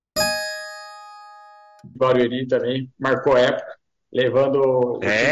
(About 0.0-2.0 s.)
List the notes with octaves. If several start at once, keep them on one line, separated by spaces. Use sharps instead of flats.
D#5 G#5